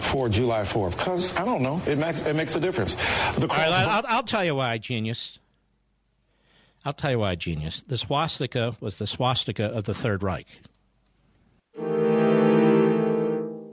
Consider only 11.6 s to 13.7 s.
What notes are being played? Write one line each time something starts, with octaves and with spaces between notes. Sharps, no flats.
D#3 E3 A3 G4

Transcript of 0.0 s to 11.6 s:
for July 4th? Because I don't know, it makes it makes a difference. The cross- right, I'll, I'll tell you why, genius. I'll tell you why, genius. The swastika was the swastika of the Third Reich.